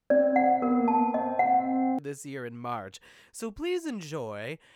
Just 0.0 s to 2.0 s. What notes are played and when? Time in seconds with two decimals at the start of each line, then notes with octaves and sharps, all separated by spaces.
0.10 C4 D5
0.36 F#5
0.62 B3 A#4
0.80 A#3
0.88 A5
0.97 B3
1.14 C4 D#5
1.39 F#5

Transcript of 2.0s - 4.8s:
this year in March. So please enjoy